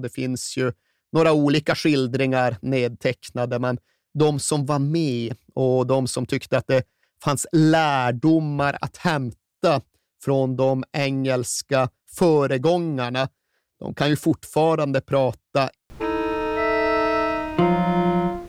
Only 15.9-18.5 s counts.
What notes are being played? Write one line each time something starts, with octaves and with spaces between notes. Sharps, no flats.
D#4 E4 A4
E5
F3 F#3 F4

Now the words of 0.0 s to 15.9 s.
det finns ju några olika skildringar nedtecknade, men de som var med och de som tyckte att det fanns lärdomar att hämta från de engelska föregångarna, de kan ju fortfarande prata